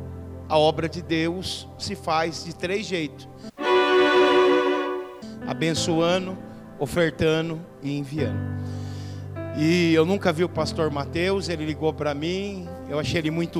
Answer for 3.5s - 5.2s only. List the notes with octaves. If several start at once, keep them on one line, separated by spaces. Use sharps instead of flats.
D4 F#4 B4 C#5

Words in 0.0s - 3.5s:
A obra de Deus se faz de três jeitos: